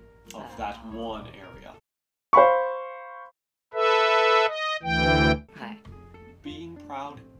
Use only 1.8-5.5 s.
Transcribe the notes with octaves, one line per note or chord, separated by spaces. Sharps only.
C5 F5 B5 C#6
A4 B4 E5
D#5
D2 E3 G5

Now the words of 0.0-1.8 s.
of that one area.